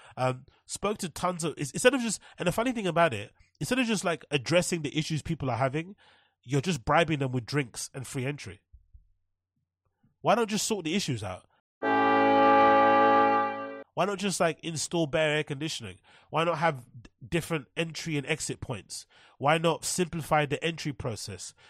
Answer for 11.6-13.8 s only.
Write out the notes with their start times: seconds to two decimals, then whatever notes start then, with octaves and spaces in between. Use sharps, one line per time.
11.83 A2 C#4 G4